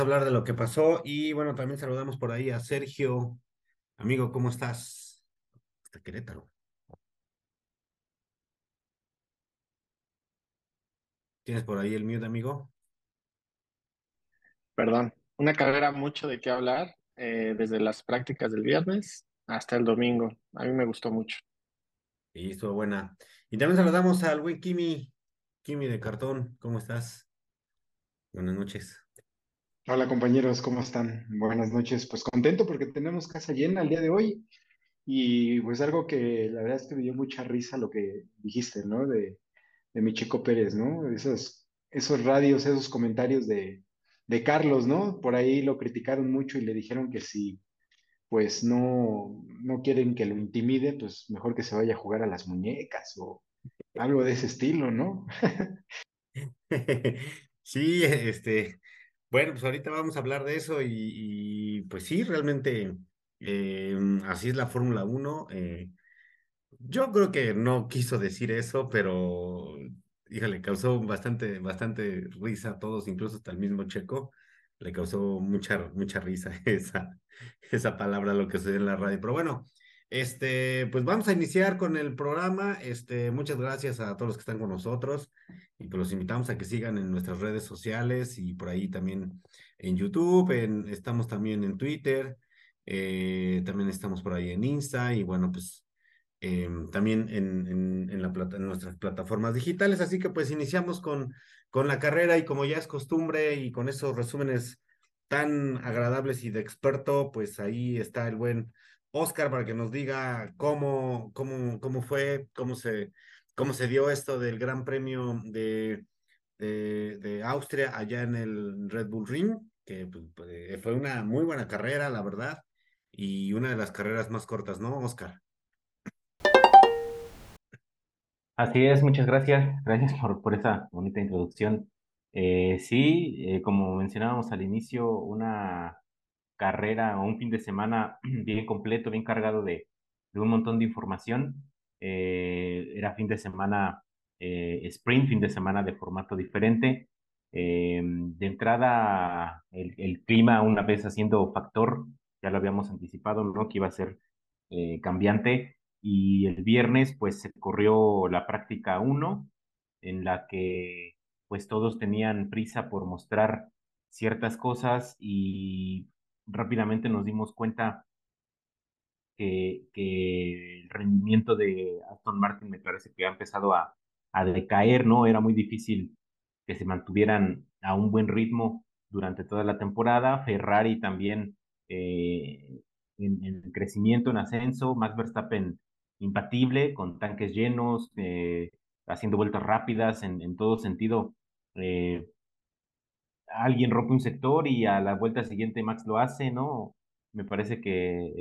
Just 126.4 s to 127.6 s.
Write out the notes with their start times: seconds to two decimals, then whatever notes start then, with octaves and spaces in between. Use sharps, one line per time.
126.45 D5
126.54 C5
126.64 A#5
126.73 G5
126.83 A#4